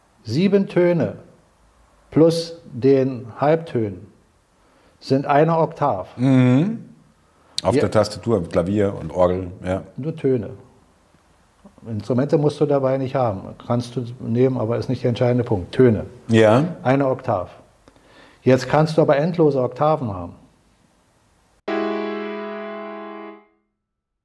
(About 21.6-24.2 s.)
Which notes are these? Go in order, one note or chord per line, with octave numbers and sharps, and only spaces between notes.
G#3 E4 F#4 G4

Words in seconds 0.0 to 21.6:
sieben Töne plus den Halbtönen sind eine Oktav, Auf Ja. der Tastatur, Klavier und Orgel, ja. nur Töne. Instrumente musst du dabei nicht haben. Kannst du nehmen, aber ist nicht der entscheidende Punkt. Töne. Ja, Eine Oktav. Jetzt kannst du aber endlose Oktaven haben.